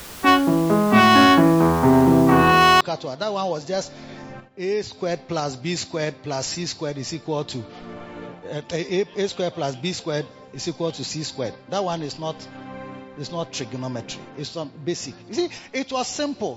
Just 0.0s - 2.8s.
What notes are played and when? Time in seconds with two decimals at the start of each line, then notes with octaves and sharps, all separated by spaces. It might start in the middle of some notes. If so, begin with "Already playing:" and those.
0.24 C#4 F#4
0.47 E3
0.70 G#3
0.92 A2 F#4
1.15 C#4
1.37 E3
1.60 E2
1.83 C3
2.07 E3
2.29 E2 F#4
2.51 E2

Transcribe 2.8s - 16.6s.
That one was just a squared plus b squared plus c squared is equal to, uh, a, a squared plus b squared is equal to c squared. That one is not, it's not trigonometry. It's some basic. You see, it was simple.